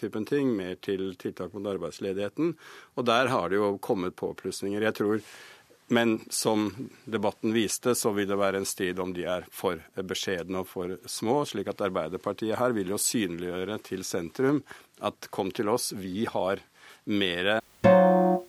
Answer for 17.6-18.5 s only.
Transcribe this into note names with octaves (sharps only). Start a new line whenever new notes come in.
F#3 D#4 F4 C5 F5 F#5